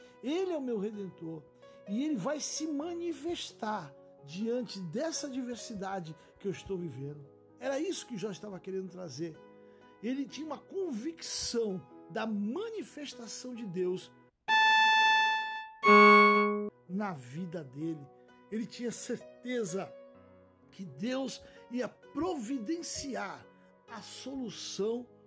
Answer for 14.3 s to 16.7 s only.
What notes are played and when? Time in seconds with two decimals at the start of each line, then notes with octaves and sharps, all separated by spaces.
14.49 A5
15.84 G#3 C#6